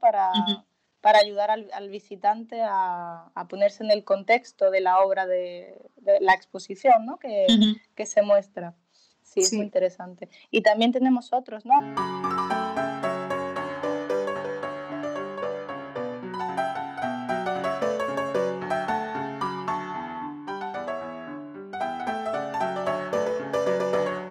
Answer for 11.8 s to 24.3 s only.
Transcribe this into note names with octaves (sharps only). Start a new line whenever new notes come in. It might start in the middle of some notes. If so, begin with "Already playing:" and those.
Already playing: C#3 A3
F#3 B5 D6
F#2 D6
E6
B5 D6
A3 G5 B5
C#3 E5 G5
F#3 C#5 E5
F#2 C#5
D2 C#5
D3 B4 D5
G3 B4 D5
C#5
D2
B4
D2 C#5
D3 E5
D5
G3 C#5
C#5
D2 B4 D5
C#2 C#5
B2 B4 D5
F#3
B5
F#5 A5
C#2
E5 G5
C#2 F#5 A5
F#5
B2 E5 G5
F#3 E5 G5
D5 F#5
C#2
C#5 E5
A3 B4 D5
C#5
C#3
C#5
F#3 B4 D5
D2
E5 G5
A3 F#5 A5
C#3
F#3 B5 D6
D2 A5 C#6
E2
D3
G3 G5 B5
F#5 A5
E2 D5 F#5
C#5 E5
E2
D3
G3
F#5
E2 E5 G5
F#5
A3 E5 G5
E5
C#3 D5 F#5
A5
F#3 E5 G5
D5
D2 C#5 E5
A3 B4 D5
B4
C#3
B4 D5
F#3 B4 D5
B4 D5
D2 B4 D5
C#5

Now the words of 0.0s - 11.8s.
Para, para ayudar al, visitante a, ponerse en el contexto de la obra de, la exposición, ¿no? Que, que se muestra. Sí, es muy interesante. Y también tenemos otros, ¿no?